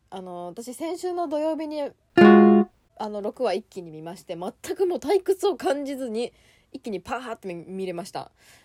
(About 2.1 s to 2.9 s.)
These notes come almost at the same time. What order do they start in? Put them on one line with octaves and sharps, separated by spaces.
F4 G#3 F#4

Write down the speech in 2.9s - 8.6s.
の、6話一気に見まして、全くもう退屈を感じずに、一気にパーって見れました。